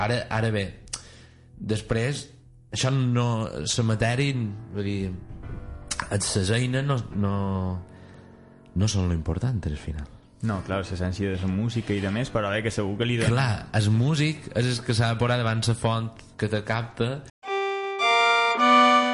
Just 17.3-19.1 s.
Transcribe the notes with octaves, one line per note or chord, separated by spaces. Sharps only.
G4
A#4 F5 D6
B3 D5 F#5 D6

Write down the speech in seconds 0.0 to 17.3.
Ara, ara bé, després això no, la matèria vull dir, les eines no, no, no són lo important al final No, claro, s'essència de la música i de més, però bé, que segur que li dona... Clar, el músic és el que s'ha de posar davant la font que te capta